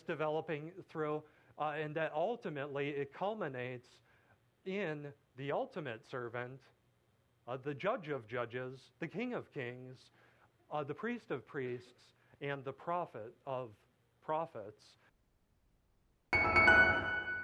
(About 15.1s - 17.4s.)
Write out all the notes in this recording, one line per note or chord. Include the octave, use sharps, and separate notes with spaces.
C#7
E6
C#7
F#6